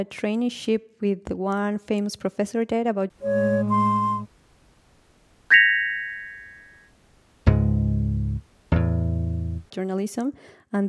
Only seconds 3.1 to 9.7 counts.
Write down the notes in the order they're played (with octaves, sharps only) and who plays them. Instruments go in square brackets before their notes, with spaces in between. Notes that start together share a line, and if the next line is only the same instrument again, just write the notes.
[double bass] A2 G#3 [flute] C#5
[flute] C6
[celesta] G6 G#6 A#6 B6 C#7 F7
[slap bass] C#2 G#2 G#3
E2 A2